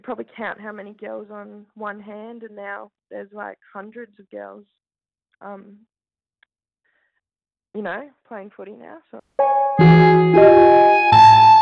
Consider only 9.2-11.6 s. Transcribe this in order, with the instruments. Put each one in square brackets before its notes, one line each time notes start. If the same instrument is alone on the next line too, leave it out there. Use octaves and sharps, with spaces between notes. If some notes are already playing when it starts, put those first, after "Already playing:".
[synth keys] C#5 G#5
[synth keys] E3 F#4 [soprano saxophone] G#4
[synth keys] F4 G4 D#5 [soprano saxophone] G#5
[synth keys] A2 [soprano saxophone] A5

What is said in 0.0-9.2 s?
probably count how many girls on one hand, and now there's like hundreds of girls, um, you know, playing footy now. So